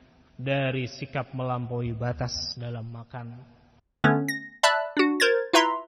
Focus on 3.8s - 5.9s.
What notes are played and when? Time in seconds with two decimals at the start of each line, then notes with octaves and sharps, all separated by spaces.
4.04 D3 A3 B3 C#4
4.28 A#6
4.63 D5 E5 A5 B5 E6 F#6
4.97 D4 F#4
5.20 A#4 C5 G#6 A6
5.53 E4 F4 B4 E5 A#5 C6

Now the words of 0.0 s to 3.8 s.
dari sikap melampaui batas dalam makan,